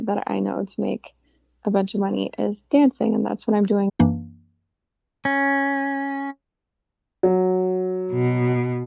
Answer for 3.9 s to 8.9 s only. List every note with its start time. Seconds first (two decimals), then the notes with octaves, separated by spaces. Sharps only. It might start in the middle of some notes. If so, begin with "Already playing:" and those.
4.00 F#2 E3 A#3 D4
5.25 C#4
7.23 F#3
8.12 B2